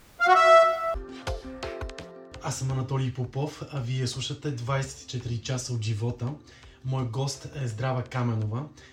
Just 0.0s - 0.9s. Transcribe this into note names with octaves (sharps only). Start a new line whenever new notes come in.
F5
F#4
E5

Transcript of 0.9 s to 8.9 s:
Аз съм Анатолий Попов, а вие слушате 24 часа от живота. Мой гост е Здрава Каменова.